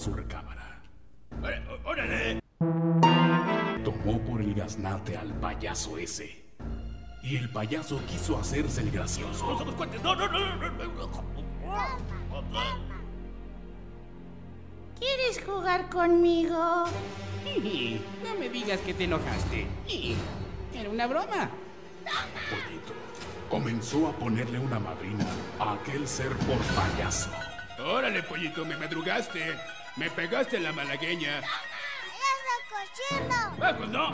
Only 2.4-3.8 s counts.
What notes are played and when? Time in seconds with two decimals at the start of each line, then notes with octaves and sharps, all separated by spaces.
2.61 E3
3.03 F3 B3 A#5
3.45 G3 A3 E4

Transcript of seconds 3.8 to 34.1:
Tomó por el gaznate al payaso ese. Y el payaso quiso hacerse el gracioso. ¡No somos cuates! ¡No, no, no! no, no. ¿Quieres jugar conmigo? No me digas que te enojaste. Era una broma. Pollito comenzó a ponerle una madrina a aquel ser por payaso. ¡Órale, pollito! ¡Me madrugaste! ¡Me pegaste la malagueña! ¡Eres cochino! ¡Ah, pues no!